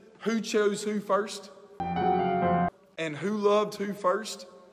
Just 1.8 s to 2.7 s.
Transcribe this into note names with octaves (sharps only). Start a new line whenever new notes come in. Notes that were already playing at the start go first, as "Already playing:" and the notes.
Already playing: F2 G5
C#3 F#3 F#5
F5
F2 C5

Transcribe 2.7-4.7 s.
and who loved who first,